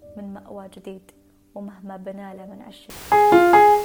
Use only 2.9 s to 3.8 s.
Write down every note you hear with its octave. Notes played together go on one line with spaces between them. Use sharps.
G#4
F4
G#4